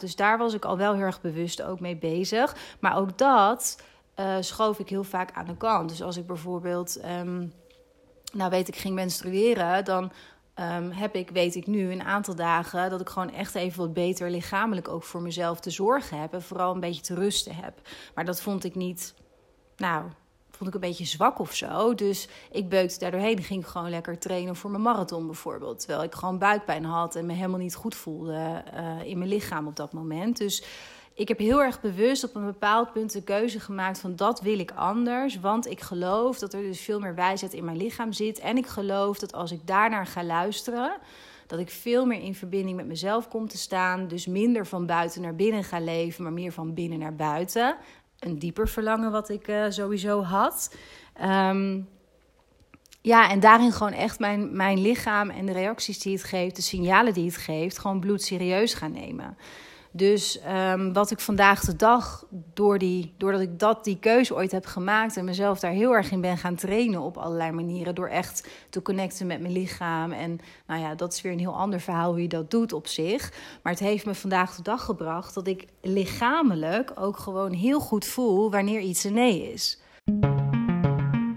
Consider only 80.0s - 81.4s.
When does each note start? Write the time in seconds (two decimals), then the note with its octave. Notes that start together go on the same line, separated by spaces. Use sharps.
80.08 G#3
80.23 C#3
80.38 C#3
80.53 A#3
80.69 F3
80.84 C#3
80.98 C#3
81.14 A#3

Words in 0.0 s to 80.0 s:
Dus daar was ik al wel heel erg bewust ook mee bezig. Maar ook dat schoof ik heel vaak aan de kant. Dus als ik bijvoorbeeld... Um, nou weet ik ging menstrueren, dan um, heb ik, weet ik nu, een aantal dagen dat ik gewoon echt even wat beter lichamelijk ook voor mezelf te zorgen heb. En vooral een beetje te rusten heb. Maar dat vond ik niet, nou, vond ik een beetje zwak of zo. Dus ik beukte daardoorheen. Ging gewoon lekker trainen voor mijn marathon bijvoorbeeld. Terwijl ik gewoon buikpijn had en me helemaal niet goed voelde uh, in mijn lichaam op dat moment. Dus ik heb heel erg bewust op een bepaald punt de keuze gemaakt van dat wil ik anders. Want ik geloof dat er dus veel meer wijsheid in mijn lichaam zit. En ik geloof dat als ik daarnaar ga luisteren, dat ik veel meer in verbinding met mezelf kom te staan. Dus minder van buiten naar binnen ga leven, maar meer van binnen naar buiten. Een dieper verlangen wat ik uh, sowieso had. Um, ja, en daarin gewoon echt mijn, mijn lichaam en de reacties die het geeft, de signalen die het geeft, gewoon bloedserieus gaan nemen. Dus um, wat ik vandaag de dag, door die, doordat ik dat, die keuze ooit heb gemaakt en mezelf daar heel erg in ben gaan trainen op allerlei manieren, door echt te connecten met mijn lichaam. En nou ja, dat is weer een heel ander verhaal hoe je dat doet op zich. Maar het heeft me vandaag de dag gebracht dat ik lichamelijk ook gewoon heel goed voel wanneer iets een nee is.